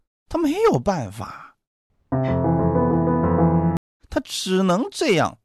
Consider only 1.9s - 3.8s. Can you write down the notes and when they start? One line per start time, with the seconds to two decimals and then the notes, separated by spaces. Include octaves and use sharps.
2.12 C3
2.28 F2
2.44 E3
2.59 F2
2.75 B3
2.91 E3
3.07 B3
3.23 F2
3.38 E3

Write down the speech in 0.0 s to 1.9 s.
他没有办法，